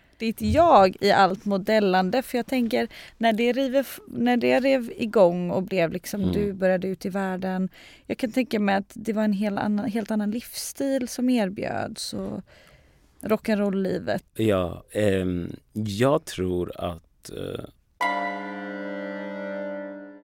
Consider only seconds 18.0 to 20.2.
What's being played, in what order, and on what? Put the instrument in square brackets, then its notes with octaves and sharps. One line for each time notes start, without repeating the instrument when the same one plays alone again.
[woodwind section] G#2 G3 D4 [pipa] F5 B5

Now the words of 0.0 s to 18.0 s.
ditt jag i allt modellande. För jag tänker när det, river, när det rev igång och blev liksom Mm. du började ut i världen. Jag kan tänka mig att det var en hel annan, helt annan livsstil som erbjöds. Och rock'n'roll-livet. Ja, ehm, jag tror att eh,